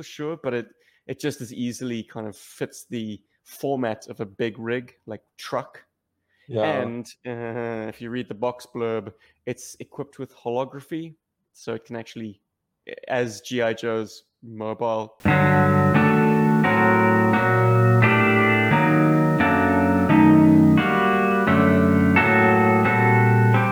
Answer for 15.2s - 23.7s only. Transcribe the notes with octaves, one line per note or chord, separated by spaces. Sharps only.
G2 D3 F#3
D#3 A3 D4 F#4 A4
A2 F#3 C4 F#4 A#4
A#2 F#3 A#3 F#4
A2 A3 D4 G4 A#4
D#3 F#3 A#3 D#4
F#2 F#3 A#3 D4 A4
F#2 D#3 A3 D#4
G3 A#3 F#4
F#2 D3 A3
A2 F#3 A#3 F#4 A4
A#2 G3 C4 F#4 A4
G3 C4 G4